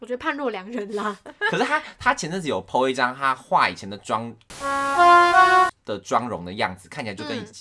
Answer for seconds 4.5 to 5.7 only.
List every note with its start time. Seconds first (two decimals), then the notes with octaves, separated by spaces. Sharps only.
4.62 C#4
4.97 F4
5.33 F#4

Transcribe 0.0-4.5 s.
我觉得判若两人啦。可是她，她前阵子有 PO 一张她画以前的妆。